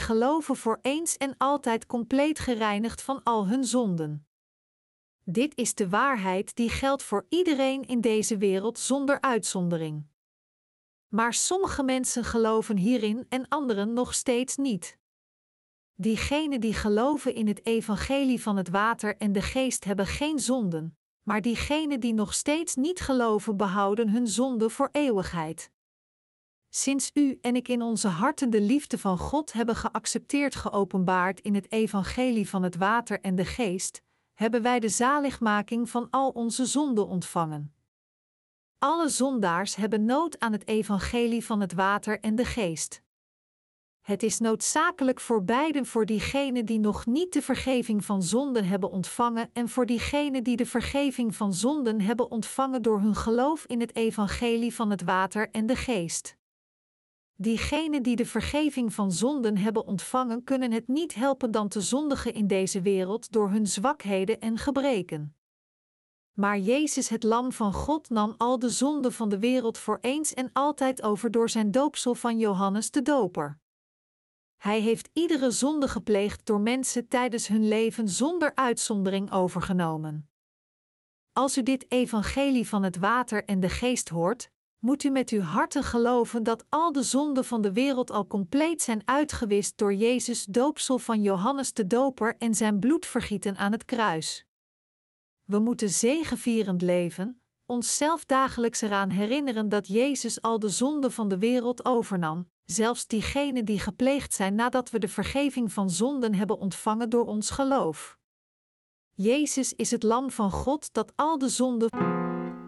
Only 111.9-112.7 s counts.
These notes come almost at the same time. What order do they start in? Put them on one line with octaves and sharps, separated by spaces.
B3 G#4 F3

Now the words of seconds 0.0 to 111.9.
geloven voor eens en altijd compleet gereinigd van al hun zonden. Dit is de waarheid die geldt voor iedereen in deze wereld zonder uitzondering. Maar sommige mensen geloven hierin en anderen nog steeds niet. Diegenen die geloven in het evangelie van het water en de geest hebben geen zonden, maar diegenen die nog steeds niet geloven behouden hun zonde voor eeuwigheid. Sinds u en ik in onze harten de liefde van God hebben geaccepteerd geopenbaard in het evangelie van het water en de geest, hebben wij de zaligmaking van al onze zonden ontvangen. Alle zondaars hebben nood aan het evangelie van het water en de geest. Het is noodzakelijk voor beiden voor diegenen die nog niet de vergeving van zonden hebben ontvangen en voor diegenen die de vergeving van zonden hebben ontvangen door hun geloof in het evangelie van het water en de geest. Diegenen die de vergeving van zonden hebben ontvangen, kunnen het niet helpen dan te zondigen in deze wereld door hun zwakheden en gebreken. Maar Jezus, het Lam van God, nam al de zonden van de wereld voor eens en altijd over door zijn doopsel van Johannes de Doper. Hij heeft iedere zonde gepleegd door mensen tijdens hun leven zonder uitzondering overgenomen. Als u dit evangelie van het water en de geest hoort, moet u met uw harten geloven dat al de zonden van de wereld al compleet zijn uitgewist door Jezus doopsel van Johannes de Doper en zijn bloedvergieten aan het kruis. We moeten zegevierend leven, onszelf dagelijks eraan herinneren dat Jezus al de zonden van de wereld overnam, zelfs diegenen die gepleegd zijn nadat we de vergeving van zonden hebben ontvangen door ons geloof. Jezus is het Lam van God dat al de zonden